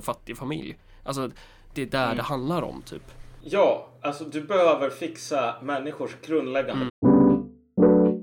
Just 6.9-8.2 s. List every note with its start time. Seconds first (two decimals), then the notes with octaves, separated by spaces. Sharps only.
7.02 D2 C#3 G3 B3
7.77 F#3 A3 D4 F#4 B4